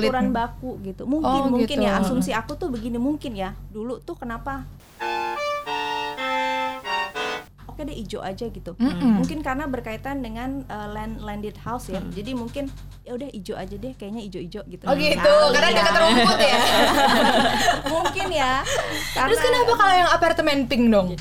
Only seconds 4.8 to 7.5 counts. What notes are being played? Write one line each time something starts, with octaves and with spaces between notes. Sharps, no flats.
A#2 F4 G#5 A5
D5
D3 A5 A#5
C4 A5
C#3 G3 F#4 A#5
D3 D#3 F3 G#3 B3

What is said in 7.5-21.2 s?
oke deh hijau aja gitu. Mm-mm. Mungkin karena berkaitan dengan uh, land landed house ya. Jadi mungkin ya udah hijau aja deh kayaknya hijau-hijau gitu. Oh gitu, Kali karena ya. dekat rumput ya. mungkin ya. Terus Karena- kenapa kalau yang apartemen pink dong?